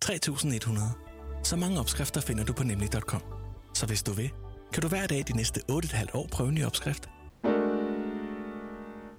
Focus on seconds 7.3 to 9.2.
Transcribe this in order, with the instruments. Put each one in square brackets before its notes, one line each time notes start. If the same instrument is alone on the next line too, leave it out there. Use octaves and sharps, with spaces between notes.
[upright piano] G#3 A3 D4 F#4 A#4